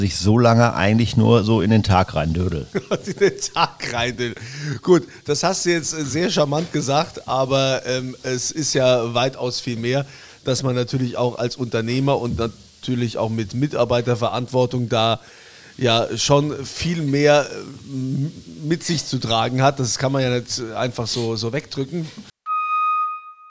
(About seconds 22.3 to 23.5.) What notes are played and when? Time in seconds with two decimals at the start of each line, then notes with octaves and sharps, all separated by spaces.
22.49 D#6